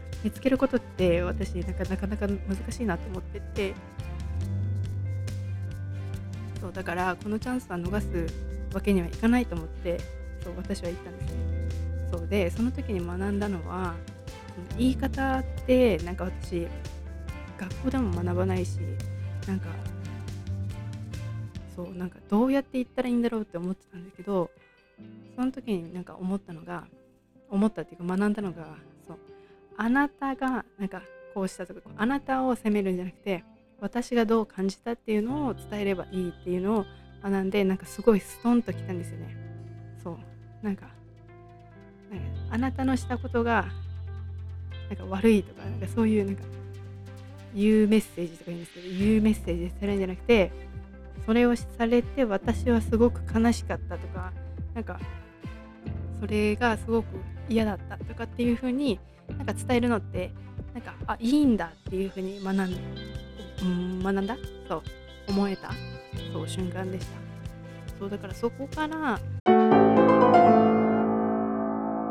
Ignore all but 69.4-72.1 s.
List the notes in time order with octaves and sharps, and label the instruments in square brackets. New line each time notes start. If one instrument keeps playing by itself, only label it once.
[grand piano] A3 [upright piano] F#4 F#5
[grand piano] A1 [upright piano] G4 G5
[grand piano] E3 [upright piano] C5 C6
[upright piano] C5 C6
[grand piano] G#2 [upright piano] B4 B5
[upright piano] F4 F5
[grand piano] A3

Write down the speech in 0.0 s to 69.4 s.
見つけることって私なかなかなか難しいなと思ってて。そうだからこのチャンスは逃すわけにはいかないと思ってそう私は言ったんですね。そうでその時に学んだのは言い方ってなんか私学校でも学ばないしなんかそうなんかどうやって言ったらいいんだろうって思ってたんだけどその時になんか思ったのが思ったっていうか学んだのがそうあなたがなんかこうしたとかあなたを責めるんじゃなくて私がどう感じたっていうのを伝えればいいっていうのを学んでなんかすごいストンときたんですよね。そうなんかなんかあなたのしたことがなんか悪いとかなんかそういうなんか言うメッセージとか言うんですけど言うメッセージされるんじゃなくてそれをされて私はすごく悲しかったとかなんかそれがすごく嫌だったとかっていう風になんか伝えるのってなんかあいいんだっていう風に学んで、うん、学んだ？そう。思えた？そう瞬間でした。そうだからそこからま